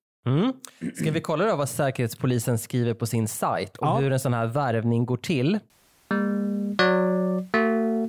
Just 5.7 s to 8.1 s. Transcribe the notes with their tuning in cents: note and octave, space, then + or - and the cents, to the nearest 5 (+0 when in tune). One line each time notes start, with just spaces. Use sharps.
G3 +45 A#3 +0
F#3 -15 D5 +0
A3 +40 F#4 +25